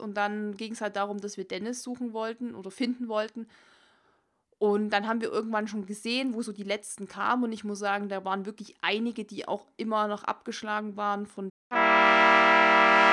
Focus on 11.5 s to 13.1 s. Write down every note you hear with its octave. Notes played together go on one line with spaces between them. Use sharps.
G3 A#3 E4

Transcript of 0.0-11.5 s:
Und dann ging es halt darum, dass wir Dennis suchen wollten oder finden wollten. Und dann haben wir irgendwann schon gesehen, wo so die letzten kamen. Und ich muss sagen, da waren wirklich einige, die auch immer noch abgeschlagen waren von